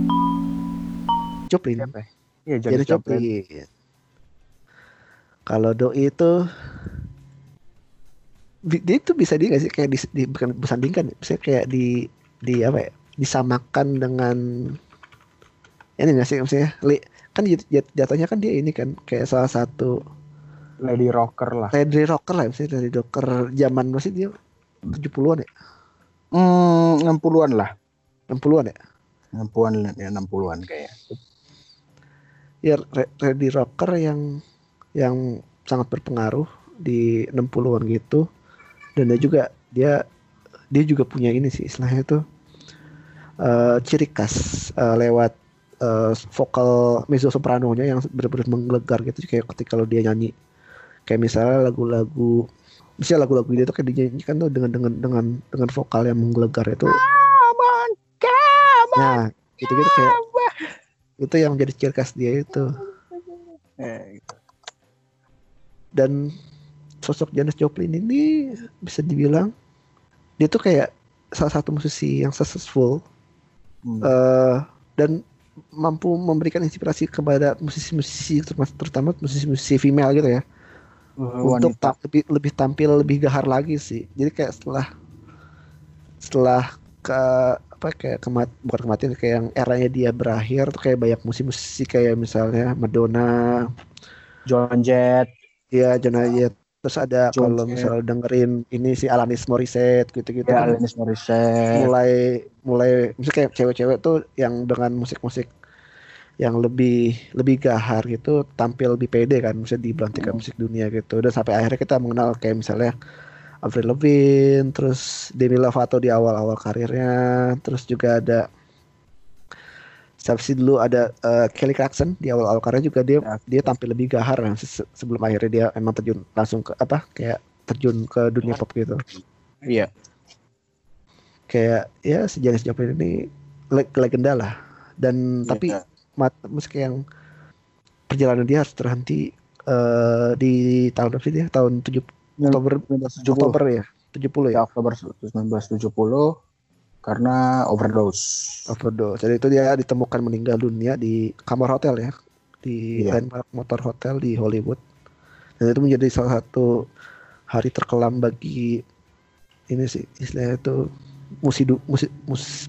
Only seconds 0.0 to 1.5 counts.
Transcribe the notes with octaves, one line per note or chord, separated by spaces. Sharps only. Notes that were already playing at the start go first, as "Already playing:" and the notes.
Already playing: F3 A#3 C#4
B5
A#5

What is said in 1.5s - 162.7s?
Joplin. Siapa? Iya Janis, Janis Joplin. Joplin kalau doi itu dia itu bisa dia nggak sih? Kayak di, di bukan bersandingkan, bisa kayak di di apa ya? Disamakan dengan ini nggak sih maksudnya? Li, kan jatuhnya kan dia ini kan kayak salah satu lady rocker lah. Lady rocker lah misalnya lady rocker zaman masih dia 70-an ya? Hmm 60-an lah. 60-an ya? 60-an ya 60-an kayak ya lady rocker yang yang sangat berpengaruh di 60-an gitu dan dia juga dia dia juga punya ini sih istilahnya itu uh, ciri khas uh, lewat uh, vokal mezzo sopranonya yang benar-benar menggelegar gitu kayak ketika kalau dia nyanyi kayak misalnya lagu-lagu misalnya lagu-lagu dia tuh kayak dinyanyikan tuh dengan dengan dengan dengan vokal yang menggelegar itu Come on, come on. nah gitu gitu kayak itu yang menjadi ciri khas dia itu Eh, gitu. Dan sosok Janis Joplin ini bisa dibilang dia tuh kayak salah satu musisi yang successful Hmm. eh, dan mampu memberikan inspirasi kepada musisi-musisi terutama- musisi-musisi female gitu ya untuk wanita. ta- lebih lebih tampil lebih gahar lagi sih jadi kayak setelah setelah ke apa kayak kemat bukan kematian kayak yang eranya dia berakhir tuh kayak banyak musisi-musisi kayak misalnya Madonna John Jett, ya John Jett terus ada John kalau misalnya dengerin ini si Alanis Morissette gitu-gitu ya kan Alanis Morissette. mulai mulai misalnya kayak cewek-cewek tuh yang dengan musik-musik yang lebih lebih gahar gitu tampil lebih pede kan misalnya di belantikan Hmm. musik dunia gitu dan sampai akhirnya kita mengenal kayak misalnya Avril Lavigne terus Demi Lovato di awal-awal karirnya terus juga ada sih dulu ada eh, Kelly Clarkson di awal-awal karirnya juga dia Ya. dia tampil lebih gahar kan se- sebelum akhirnya dia emang terjun langsung ke apa kayak terjun ke dunia pop gitu Iya. kayak ya sejenis Joplin ini le- legenda lah dan tapi Iya. mat, meski yang perjalanan dia harus terhenti eh, di tahun berapa sih dia tahun 7 Oktober 1970. Oktober ya 70 Ya, ya Oktober 1970 karena overdose. overdose. Jadi itu dia ditemukan meninggal dunia di kamar hotel ya. Di Iya. landmark motor hotel di Hollywood. Dan itu menjadi salah satu hari terkelam bagi ini sih istilahnya itu musik du- musik mus-